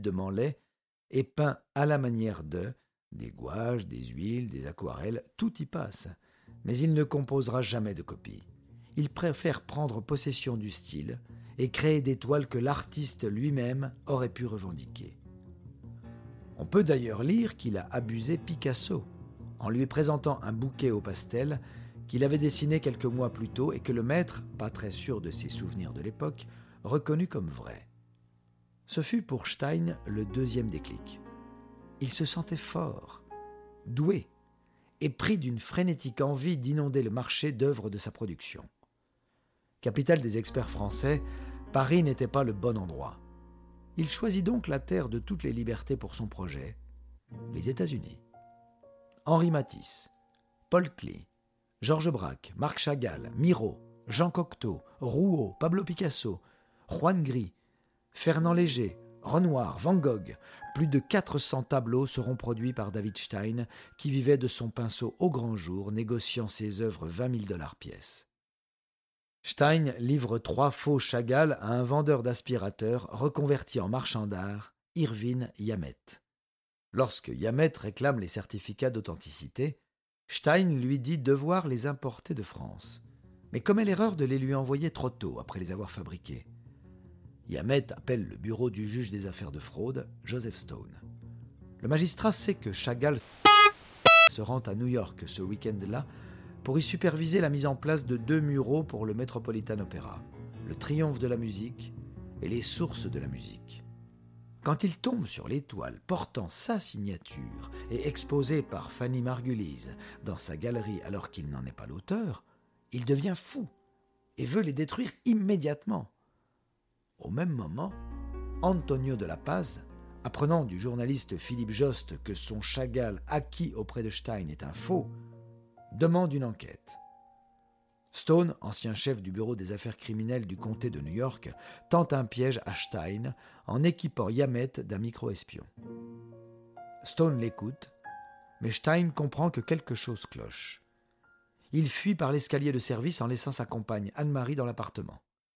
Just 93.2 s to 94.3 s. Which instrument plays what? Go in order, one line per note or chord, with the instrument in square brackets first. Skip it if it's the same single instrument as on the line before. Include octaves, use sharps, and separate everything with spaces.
[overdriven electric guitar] G#4
E5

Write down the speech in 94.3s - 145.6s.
se rend à New York ce week-end-là pour y superviser la mise en place de deux muraux pour le Metropolitan Opera le triomphe de la musique et les sources de la musique. Quand il tombe sur l'étoile portant sa signature et exposée par Fanny Margulies dans sa galerie alors qu'il n'en est pas l'auteur, il devient fou et veut les détruire immédiatement. Au même moment, Antonio de la Paz, apprenant du journaliste Philippe Jost que son Chagall acquis auprès de Stein est un faux, demande une enquête. Stone, ancien chef du bureau des affaires criminelles du comté de New York, tente un piège à Stein en équipant Yamet d'un micro-espion. Stone l'écoute, mais Stein comprend que quelque chose cloche. Il fuit par l'escalier de service en laissant sa compagne Anne-Marie dans l'appartement.